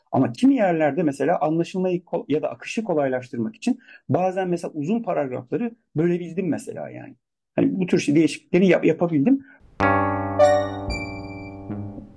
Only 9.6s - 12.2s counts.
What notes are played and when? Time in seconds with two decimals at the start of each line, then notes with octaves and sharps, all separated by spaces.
9.80 G2 C#4
10.39 D5 F#5 A#6
10.88 A#1 D7
11.69 G#2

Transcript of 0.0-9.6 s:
Ama kimi yerlerde mesela anlaşılmayı ya da akışı kolaylaştırmak için bazen mesela uzun paragrafları bölebildim mesela yani. Hani bu tür şey değişiklikleri yap, yapabildim.